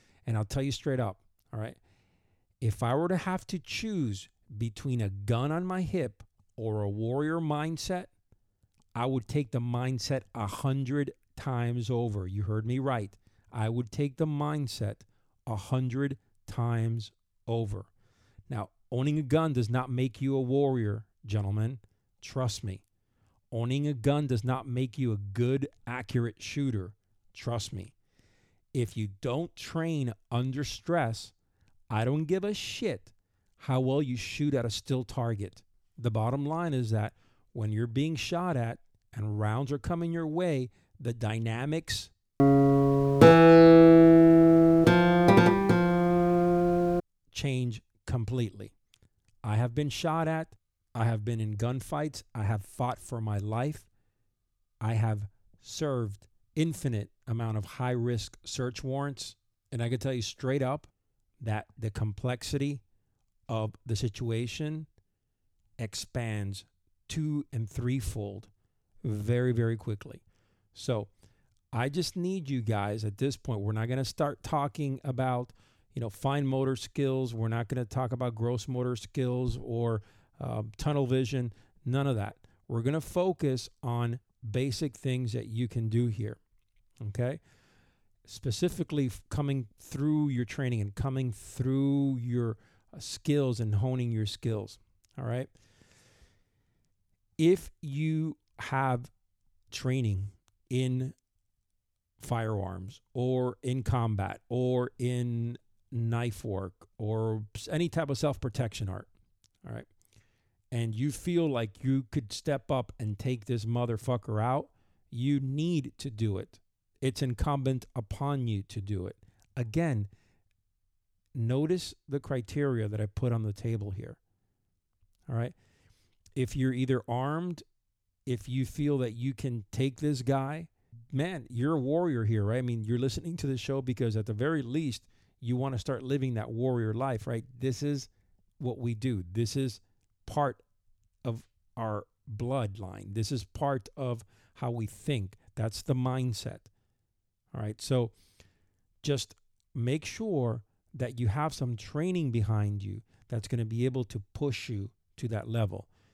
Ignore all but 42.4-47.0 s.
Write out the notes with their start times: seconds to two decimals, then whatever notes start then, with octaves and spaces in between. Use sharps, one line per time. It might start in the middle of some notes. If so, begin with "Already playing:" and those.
Already playing: C#3
43.21 E3
44.87 F3
45.28 G3
45.37 F3
45.46 G3
45.69 F3